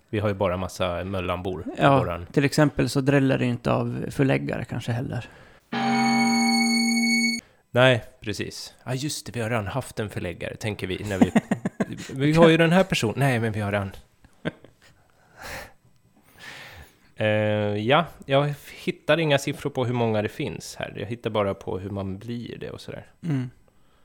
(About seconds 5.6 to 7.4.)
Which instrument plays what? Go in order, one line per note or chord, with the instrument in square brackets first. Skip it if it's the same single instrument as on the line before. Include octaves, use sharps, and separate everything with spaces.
[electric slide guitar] A#3 G#4 G5 [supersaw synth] C#7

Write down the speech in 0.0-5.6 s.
Vi har ju bara massa Möllanbor på Ja. våran... Till exempel så dräller det inte av förläggare kanske heller.